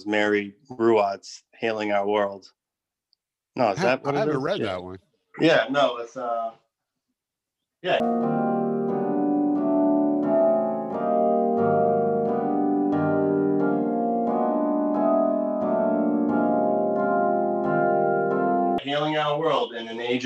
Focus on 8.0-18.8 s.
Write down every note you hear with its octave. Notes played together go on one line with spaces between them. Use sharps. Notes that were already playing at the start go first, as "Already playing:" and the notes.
Already playing: F3 A#3 D#4 F#4
D#3 G3 C4
D3 F#3 B3
F#3 A3 D4
C#3 E3 A3 C4
G3 A#3 D#4
G#2 D#3 F#3 A#3
D3 G3 B3
G2 D#3 G3
F3 A#3 C#4
G#3 B3 D4 F#4
G#3 B3 E4 G#4
A#2 F#3 A3 D4
C3 F3 G#3 C#4
G#3 C4 F4
D#3 G3 C4 F4
G3 C4 F4 A4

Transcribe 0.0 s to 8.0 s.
Mary Ruwart's "Healing Our World." No, is I, that what I haven't read Yeah. that one. Yeah, no, it's uh, yeah,